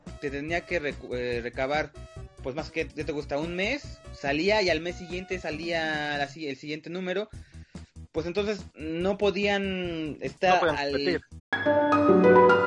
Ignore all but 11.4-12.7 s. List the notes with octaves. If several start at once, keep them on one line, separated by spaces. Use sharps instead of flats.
G#6
D4
D#6
F#3
B4
B5
F6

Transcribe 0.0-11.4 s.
te tenía que eh, recabar, pues más que te gusta, un mes, salía y al mes siguiente salía el siguiente número. Pues entonces no podían estar al...